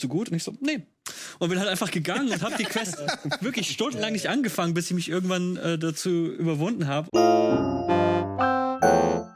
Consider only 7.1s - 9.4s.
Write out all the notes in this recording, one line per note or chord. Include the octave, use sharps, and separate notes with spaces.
A2 F4 D#5 F5
C2 F#2 C3
G2 F3
C4 F#5 E6 G6
E2 F3 A3 C#5 F#5 G5